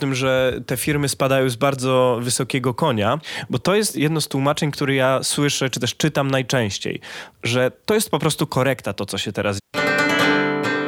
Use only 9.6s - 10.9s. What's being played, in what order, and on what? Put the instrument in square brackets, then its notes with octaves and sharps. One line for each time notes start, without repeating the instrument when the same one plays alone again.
[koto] D3 G3 C4 D4
C4
D4
E4
D3 G3 C4 D4
D3 G3 C4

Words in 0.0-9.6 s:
tym, że te firmy spadają z bardzo wysokiego konia, bo to jest jedno z tłumaczeń, które ja słyszę, czy też czytam najczęściej, że to jest po prostu korekta to, co się teraz